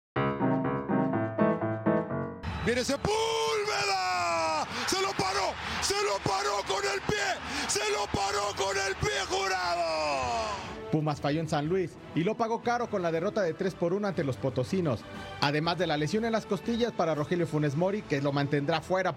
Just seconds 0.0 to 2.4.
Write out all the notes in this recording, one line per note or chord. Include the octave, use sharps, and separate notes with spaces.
C#2
C3 D#3 F#3
C#2
C3 D#3 F#3
A2
E3 A3 D#4
A2
E3 A3 D#4
F#1